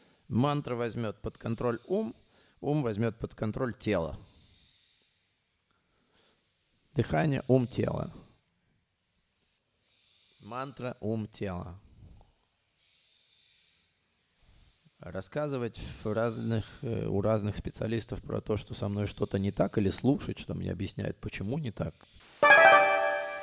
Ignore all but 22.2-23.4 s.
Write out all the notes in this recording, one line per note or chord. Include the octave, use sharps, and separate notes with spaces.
D5
G#5
E5
G5
D5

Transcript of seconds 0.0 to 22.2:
Мантра возьмет под контроль ум, ум возьмет под контроль тело. Дыхание, ум, тело. Мантра, ум, тело. Рассказывать в разных, э, у разных специалистов про то, что со мной что-то не так, или слушать, что мне объясняют, почему не так,